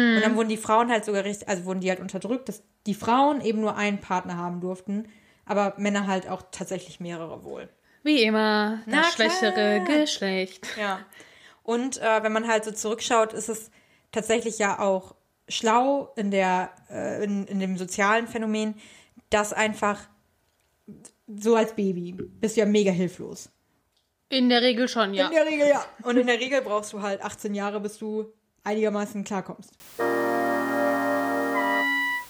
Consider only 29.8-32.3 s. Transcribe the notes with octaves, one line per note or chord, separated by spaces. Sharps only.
A#2 G3 A#3 C#4 D#5
B5